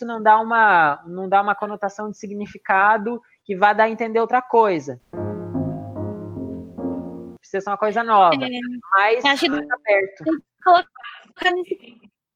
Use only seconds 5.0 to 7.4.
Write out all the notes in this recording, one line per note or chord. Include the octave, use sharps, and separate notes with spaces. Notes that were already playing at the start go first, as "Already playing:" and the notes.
G#2 F3
G#1
G#2 F3
F1
F2 F3 A#3 C#4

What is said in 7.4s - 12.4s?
Precisa ser uma coisa nova. É, mas acho que aberto. Colocar nesse